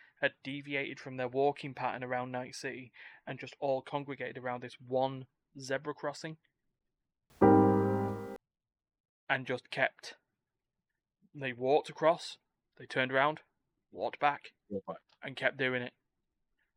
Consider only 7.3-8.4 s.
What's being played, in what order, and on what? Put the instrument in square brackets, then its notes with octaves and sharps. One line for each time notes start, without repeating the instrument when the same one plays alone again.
[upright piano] G#2 G3 C4 G4 A#4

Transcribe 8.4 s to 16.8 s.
and just kept. They walked across, they turned around, walked back, and kept doing it.